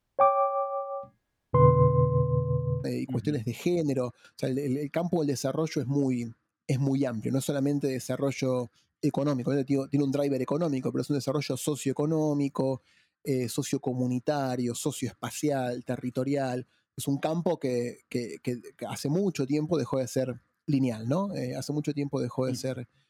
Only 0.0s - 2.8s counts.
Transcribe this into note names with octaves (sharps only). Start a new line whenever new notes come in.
C#5 G5 D6
F2 B2 D3 B4 C6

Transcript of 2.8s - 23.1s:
Eh, y cuestiones de género. O sea, el, campo del desarrollo es muy, es muy amplio, no solamente desarrollo económico, tiene un driver económico, pero es un desarrollo socioeconómico, eh, sociocomunitario, socioespacial, territorial. Es un campo que, hace mucho tiempo dejó de ser lineal, ¿no? Eh, hace mucho tiempo dejó de ser